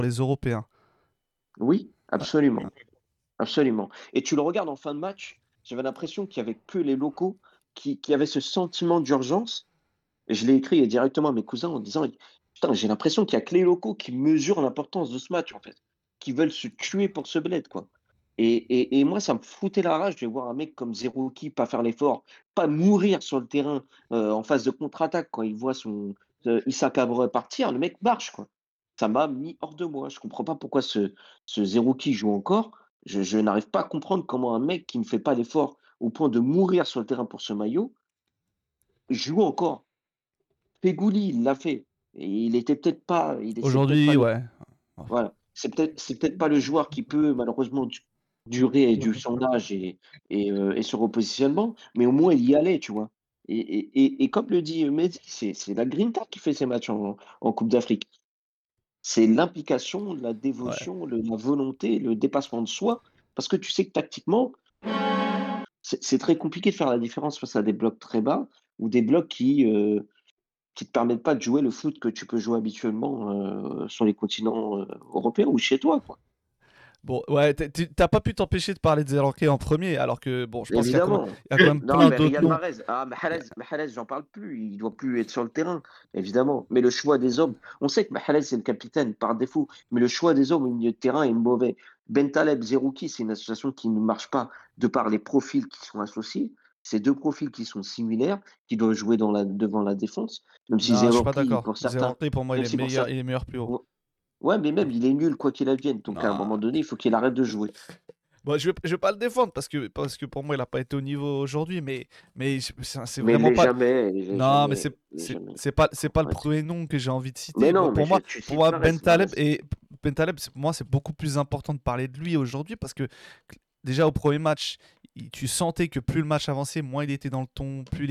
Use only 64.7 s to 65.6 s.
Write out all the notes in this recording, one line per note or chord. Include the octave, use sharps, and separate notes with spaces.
G3 A3 C4 C#4